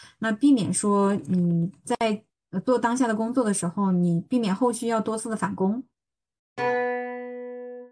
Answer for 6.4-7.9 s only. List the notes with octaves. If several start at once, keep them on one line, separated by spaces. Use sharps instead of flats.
B3 B4